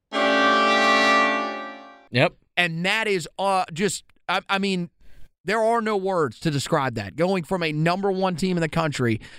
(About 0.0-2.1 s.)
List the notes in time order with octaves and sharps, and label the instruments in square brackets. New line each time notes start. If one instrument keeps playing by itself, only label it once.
[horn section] A3 C#4 D4 F4 G4